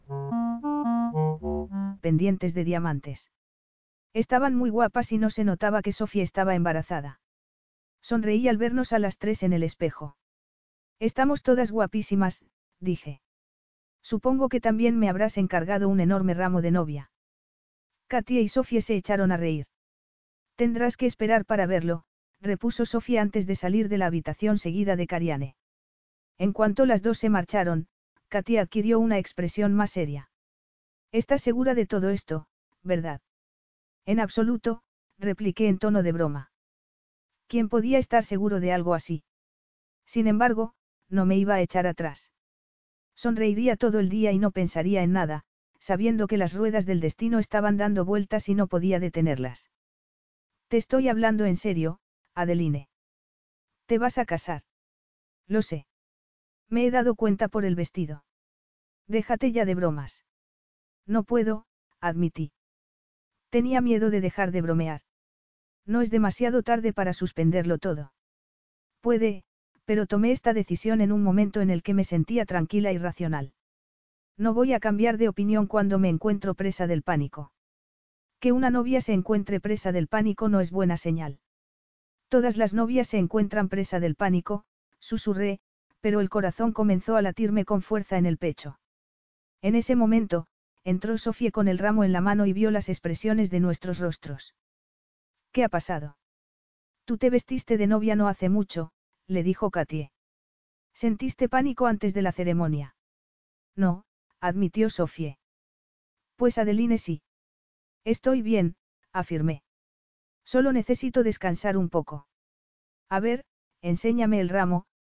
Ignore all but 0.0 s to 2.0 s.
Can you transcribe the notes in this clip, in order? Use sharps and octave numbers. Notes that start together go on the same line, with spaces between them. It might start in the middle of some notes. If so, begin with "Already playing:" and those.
C#3
A#3
D4
A#3
D#3
D2
G3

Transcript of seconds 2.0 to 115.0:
pendientes de diamantes. Estaban muy guapas y no se notaba que Sofía estaba embarazada. Sonreí al vernos a las tres en el espejo. Estamos todas guapísimas, dije. Supongo que también me habrás encargado un enorme ramo de novia. Katia y Sofía se echaron a reír. Tendrás que esperar para verlo, repuso Sofía antes de salir de la habitación seguida de Cariane. En cuanto las dos se marcharon, Katia adquirió una expresión más seria. ¿Estás segura de todo esto, verdad? En absoluto, repliqué en tono de broma. ¿Quién podía estar seguro de algo así? Sin embargo, no me iba a echar atrás. Sonreiría todo el día y no pensaría en nada, sabiendo que las ruedas del destino estaban dando vueltas y no podía detenerlas. Te estoy hablando en serio, Adeline. Te vas a casar. Lo sé. Me he dado cuenta por el vestido. Déjate ya de bromas. No puedo, admití. Tenía miedo de dejar de bromear. No es demasiado tarde para suspenderlo todo. Puede, pero tomé esta decisión en un momento en el que me sentía tranquila y racional. No voy a cambiar de opinión cuando me encuentro presa del pánico. Que una novia se encuentre presa del pánico no es buena señal. Todas las novias se encuentran presa del pánico, susurré, pero el corazón comenzó a latirme con fuerza en el pecho. En ese momento, entró Sofía con el ramo en la mano y vio las expresiones de nuestros rostros. ¿Qué ha pasado? Tú te vestiste de novia no hace mucho, le dijo Katie. ¿Sentiste pánico antes de la ceremonia? No, admitió Sofía. Pues Adeline sí. Estoy bien, afirmé. Solo necesito descansar un poco. A ver, enséñame el ramo,